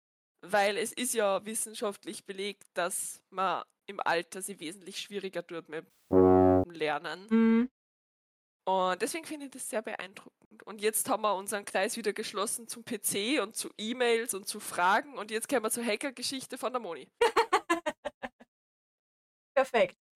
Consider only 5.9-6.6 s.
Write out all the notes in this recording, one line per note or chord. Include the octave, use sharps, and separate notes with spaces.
F#2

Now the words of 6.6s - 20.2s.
dem Lernen. Mhm. Und deswegen finde ich das sehr beeindruckend. Und jetzt haben wir unseren Kreis wieder geschlossen zum PC und zu E-Mails und zu Fragen. Und jetzt kommen wir zur Hacker-Geschichte von der Moni. Perfekt.